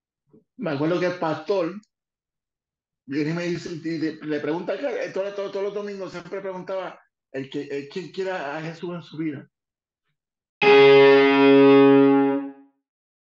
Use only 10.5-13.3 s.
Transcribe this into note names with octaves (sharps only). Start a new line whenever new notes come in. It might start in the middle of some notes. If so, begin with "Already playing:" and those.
C#4 G#4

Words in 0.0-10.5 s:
me acuerdo que el pastor viene y me dice, le pregunta, todos, todos, todos los domingos siempre preguntaba, el que, el, ¿quién quiera a Jesús en su vida?